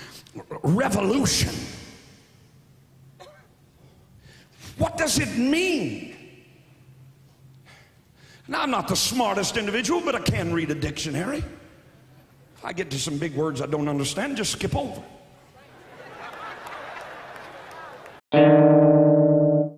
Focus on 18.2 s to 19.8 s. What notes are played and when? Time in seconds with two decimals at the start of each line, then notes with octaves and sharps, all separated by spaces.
18.34 D3 D#3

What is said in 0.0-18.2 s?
revolution. What does it mean? Now, I'm not the smartest individual, but I can read a dictionary. If I get to some big words I don't understand, just skip over.